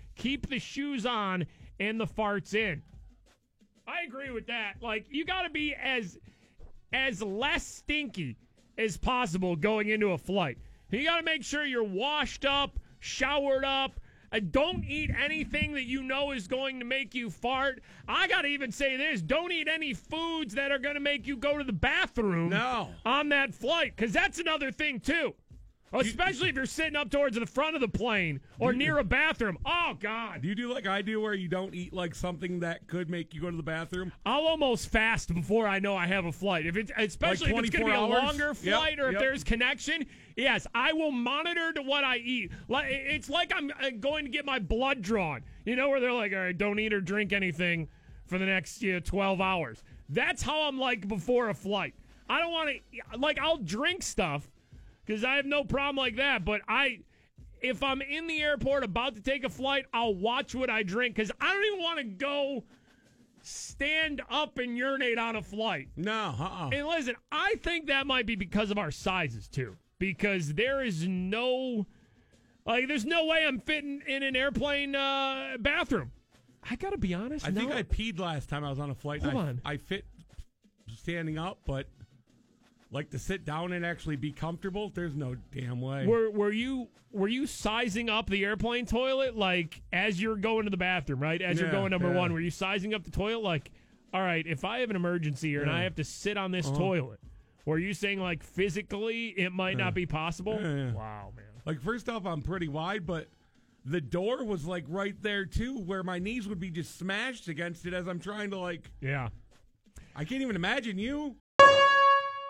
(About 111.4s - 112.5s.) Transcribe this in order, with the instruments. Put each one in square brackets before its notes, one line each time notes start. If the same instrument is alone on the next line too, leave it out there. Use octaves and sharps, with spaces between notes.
[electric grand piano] C#5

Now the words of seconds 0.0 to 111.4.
Keep the shoes on and the farts in. I agree with that. Like you got to be as as less stinky as possible going into a flight. You got to make sure you're washed up, showered up, and don't eat anything that you know is going to make you fart. I got to even say this: don't eat any foods that are going to make you go to the bathroom. No. on that flight because that's another thing too. Especially if you're sitting up towards the front of the plane or near a bathroom. Oh God! Do you do like I do, where you don't eat like something that could make you go to the bathroom? I'll almost fast before I know I have a flight. If it's especially Like if it's going to be a 24 hours? longer Yep, flight or if yep. there's connection, yes, I will monitor to what I eat. Like it's like I'm uh, going to get my blood drawn. You know where they're like, all right, don't eat or drink anything for the next you know, 12 hours. That's how I'm like before a flight. I don't want to like I'll drink stuff because I have no problem like that. But I, if I'm in the airport about to take a flight, I'll watch what I drink because I don't even want to go stand up and urinate on a flight. No, uh-uh. And listen, I think that might be because of our sizes too. Because there is no, like, there's no way I'm fitting in an airplane uh, bathroom. I gotta be honest. I think no. I peed last time I was on a flight. Hold I, on. I fit standing up, but like to sit down and actually be comfortable. There's no damn way. Were were you were you sizing up the airplane toilet like as you're going to the bathroom, right? As you're going number yeah. one, were you sizing up the toilet like, all right, if I have an emergency here and I have to sit on this Uh-huh. toilet, were you saying like physically it might Yeah. not be possible? Yeah, yeah. Wow, man. Like first off, I'm pretty wide, but the door was like right there too, where my knees would be just smashed against it as I'm trying to like. Yeah. I can't even imagine you.